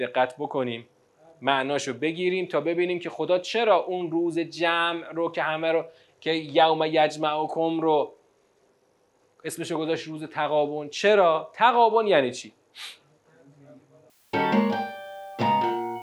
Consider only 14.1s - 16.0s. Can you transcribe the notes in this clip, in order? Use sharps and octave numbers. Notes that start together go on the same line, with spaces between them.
D#3 G3 C#4 F#4 G4 A4
G#3 A#3 C#5
D5 G5
C#3 G#3 B3 F#5 A#5
A#2 F#5